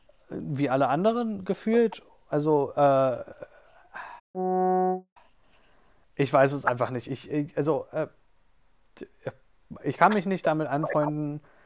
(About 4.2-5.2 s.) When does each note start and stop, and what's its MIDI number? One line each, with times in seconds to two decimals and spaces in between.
4.36 4.93 54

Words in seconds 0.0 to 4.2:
wie alle anderen gefühlt. Also, äh,